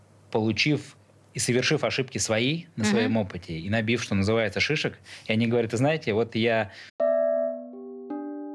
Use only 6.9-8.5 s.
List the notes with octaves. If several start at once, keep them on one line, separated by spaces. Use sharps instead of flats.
B3 D5 E5
B3
G4
D4